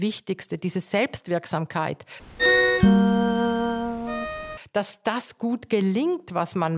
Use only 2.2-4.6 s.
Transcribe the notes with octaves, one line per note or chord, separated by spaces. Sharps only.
F#4 B4 A#6
G3 A#3 G6
D#5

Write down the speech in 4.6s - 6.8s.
dass das gut gelingt, was man